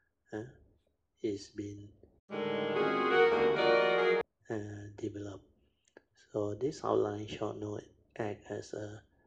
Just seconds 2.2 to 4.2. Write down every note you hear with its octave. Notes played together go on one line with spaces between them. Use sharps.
A2 D3 D#3 G3 G#3
C4 C#4 F4 F#4 G#4
E2 F#4 A#4
D2 D3 D#3 G3 G#3 A#3
F3 F4 F#4 A#4 D5 D#5
F#3 G#4 A#4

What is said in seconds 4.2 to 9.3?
uh, developed. So this outline short note act as a